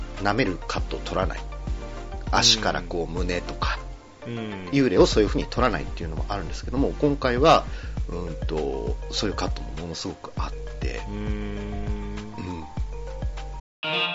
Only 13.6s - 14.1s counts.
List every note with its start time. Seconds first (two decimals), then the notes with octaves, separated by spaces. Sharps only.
13.84 D#3
13.93 F3